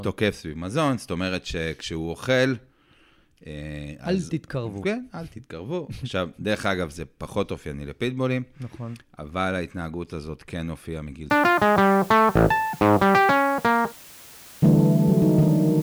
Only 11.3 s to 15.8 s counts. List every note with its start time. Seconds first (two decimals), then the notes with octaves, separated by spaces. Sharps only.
11.31 D4
11.45 F4
11.62 G#3
11.78 G3
12.10 A3
12.36 A1
12.50 A5
12.81 G#2
13.01 G3
13.15 G4
13.29 C#4
13.65 A#3
14.62 D3 E3 G3 A3 D4
15.08 F#3
15.22 D#4
15.38 D#3 D4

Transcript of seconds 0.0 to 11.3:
תוקף סביב מזון, זאת אומרת שכשהוא אוכל, אה, אל אז, תתקרבו. כן, אל תתקרבו. עכשיו, דרך אגב, זה פחות אופייני לפיטבולים. נכון. אבל ההתנהגות הזאת כן הופיעה מגיל